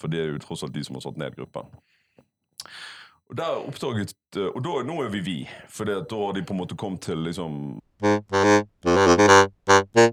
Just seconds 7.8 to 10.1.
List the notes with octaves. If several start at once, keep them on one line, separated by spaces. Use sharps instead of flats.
G#2
G2
G#2
F2
G2
F2
G#2
G2
G2
A#2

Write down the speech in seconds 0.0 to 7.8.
For det er jo tross alt de som har satt ned gruppen. Og der oppdaget, eh, og da, nå er vi vi, for da har de på en måte kommet til liksom,